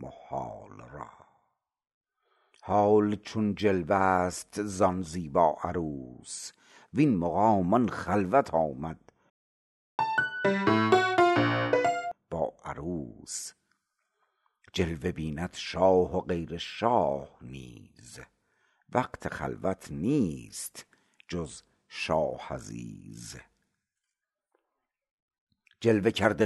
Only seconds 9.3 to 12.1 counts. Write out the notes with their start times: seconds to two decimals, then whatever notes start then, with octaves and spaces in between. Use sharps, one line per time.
9.99 A5
10.18 F#6
10.45 G3
10.67 A2
10.92 F#4
11.18 F4
11.36 A#1
11.73 B4
11.84 F5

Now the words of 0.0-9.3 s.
و حال را. حال چون جلوه ست زان زیبا عروس وین مقام آن خلوت آمد